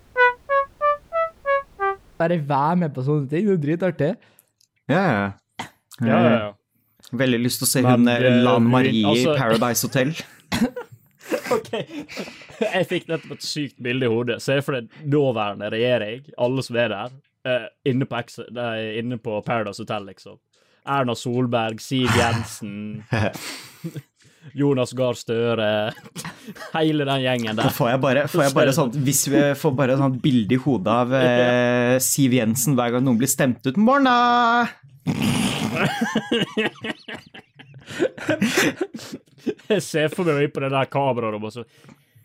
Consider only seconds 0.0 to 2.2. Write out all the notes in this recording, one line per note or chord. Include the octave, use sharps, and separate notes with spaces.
B4
C#5
D5
E5
C#5
G4